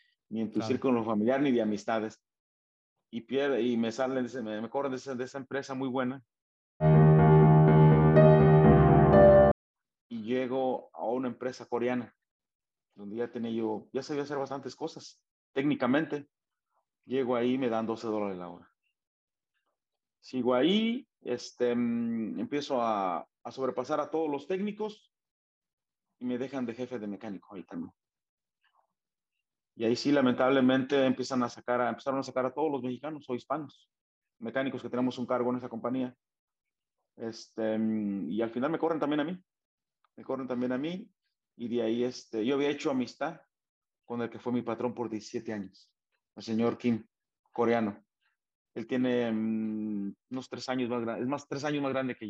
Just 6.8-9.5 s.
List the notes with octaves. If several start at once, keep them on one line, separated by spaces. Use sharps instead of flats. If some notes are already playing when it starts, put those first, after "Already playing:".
Already playing: D#2 D#5
D#2
D#2
D#2
D#2
D#2
D#2 D#5
D#2
C#2
C#2
C#2 D5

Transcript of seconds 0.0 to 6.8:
ni en tu círculo familiar, ni de amistades. Y, pierde, y me salen, me, me corren de esa, de esa empresa muy buena